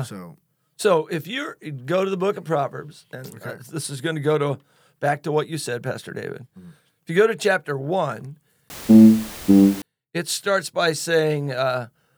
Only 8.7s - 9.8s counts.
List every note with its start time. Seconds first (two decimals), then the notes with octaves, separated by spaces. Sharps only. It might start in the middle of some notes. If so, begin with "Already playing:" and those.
8.89 A2
9.48 G2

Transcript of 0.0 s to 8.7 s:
So, So if you go to the book of Proverbs, and uh, this is going to go to back to what you said, Pastor David. If you go to chapter one,